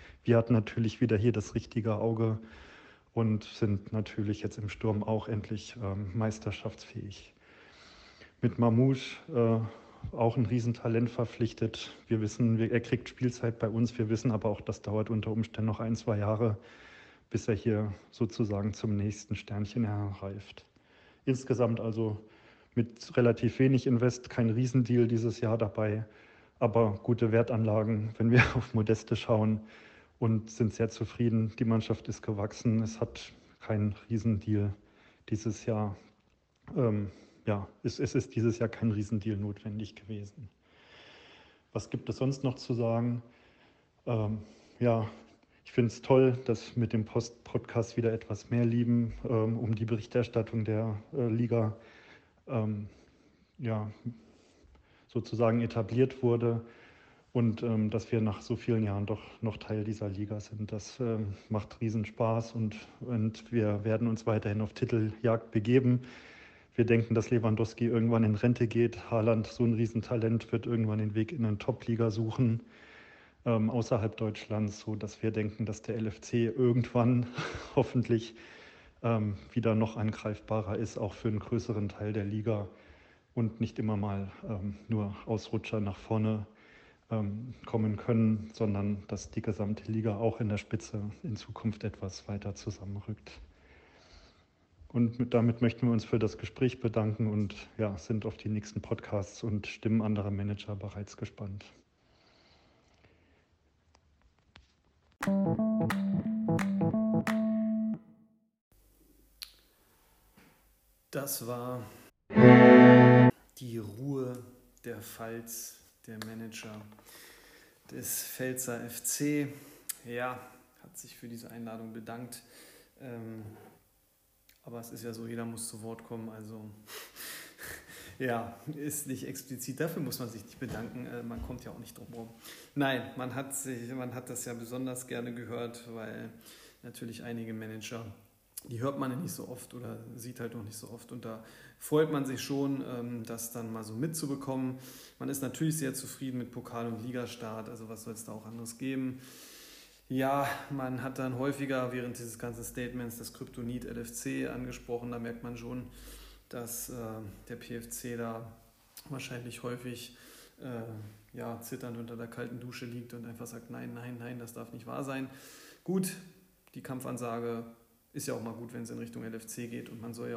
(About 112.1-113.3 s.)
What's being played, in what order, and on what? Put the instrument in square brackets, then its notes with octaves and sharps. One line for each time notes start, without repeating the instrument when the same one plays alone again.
[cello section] B2 A3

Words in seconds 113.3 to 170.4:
die Ruhe der Pfalz, der Manager des Pfälzer FC. Ja, hat sich für diese Einladung bedankt. Ähm, aber es ist ja so, jeder muss zu Wort kommen. Also ja, ist nicht explizit. Dafür muss man sich nicht bedanken. Äh, man kommt ja auch nicht drum herum. Nein, man hat, sich, man hat das ja besonders gerne gehört, weil natürlich einige Manager die hört man ja nicht so oft oder sieht halt noch nicht so oft. Und da freut man sich schon, ähm, das dann mal so mitzubekommen. Man ist natürlich sehr zufrieden mit Pokal- und Ligastart, also was soll es da auch anderes geben. Ja, man hat dann häufiger während dieses ganzen Statements das Kryptonit LFC angesprochen. Da merkt man schon, dass äh, der PFC da wahrscheinlich häufig äh, ja, zitternd unter der kalten Dusche liegt und einfach sagt, nein, nein, nein, das darf nicht wahr sein. Gut, die Kampfansage ist ja auch mal gut, wenn es in Richtung LFC geht und man soll ja